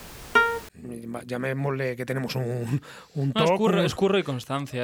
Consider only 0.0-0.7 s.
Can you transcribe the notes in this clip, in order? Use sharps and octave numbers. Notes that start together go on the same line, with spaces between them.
A#4